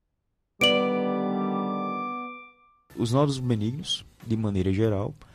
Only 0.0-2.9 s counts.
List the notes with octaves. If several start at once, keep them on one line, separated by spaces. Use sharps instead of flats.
D3 D#3 G3 B3 D5 D6 D7 F#7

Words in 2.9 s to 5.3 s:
os nódulos benignos, de maneira geral,